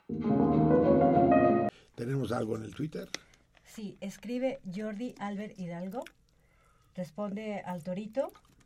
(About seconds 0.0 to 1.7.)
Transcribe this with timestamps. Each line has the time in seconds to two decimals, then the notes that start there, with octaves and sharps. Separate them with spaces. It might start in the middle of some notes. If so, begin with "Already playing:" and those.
0.09 D#2
0.24 G#3
0.29 C#3
0.39 D#2
0.55 D#3 G#3
0.71 F2 B4
0.86 C#3 F3 G#3 C#5
1.01 F2 F5
1.16 C#3 F3 F5
1.31 A#2 D#5
1.46 G#3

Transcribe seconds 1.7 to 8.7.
¿Tenemos algo en el Twitter? Sí, escribe Jordi Albert Hidalgo, responde al torito